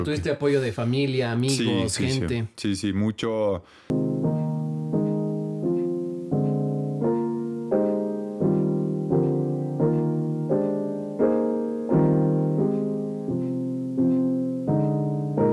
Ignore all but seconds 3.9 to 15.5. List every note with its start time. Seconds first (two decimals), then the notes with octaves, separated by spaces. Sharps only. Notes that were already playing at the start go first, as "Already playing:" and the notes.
Already playing: C3 D#3 G#3 C4 F4
4.23 D#3 A#3 D#4
4.93 D#3 G#3 D#4
5.62 F3 C4 F4
6.31 D3 G#3 C4
7.01 A#3 F4 A#4
7.71 G#3 D#4 G4 C5
8.40 D#3 G3 C4 F4
9.10 D3 F3 C4 G4 A#4
9.79 D#3 A#3 F4 A#4
10.49 G#3 D4 G4 C5
11.19 A#3 D#4 G#4 C5
11.89 D#3 G3 C4 F4 A#4
12.58 G#3 C4 G4
13.28 C3 F3 C4
13.97 C3 F3 C4
14.67 D3 G#3 D#4
15.37 A#2 G#3 D#4 A#4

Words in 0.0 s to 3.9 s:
O tuviste apoyo de familia, amigos, gente. Sí, sí, mucho.